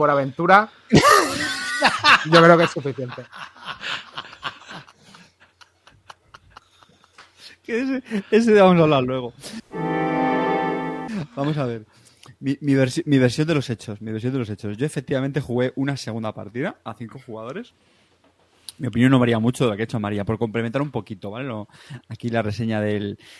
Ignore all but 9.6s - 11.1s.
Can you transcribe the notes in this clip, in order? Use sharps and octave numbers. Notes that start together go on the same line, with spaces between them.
D#3 E3 F#3 C4 G4 A4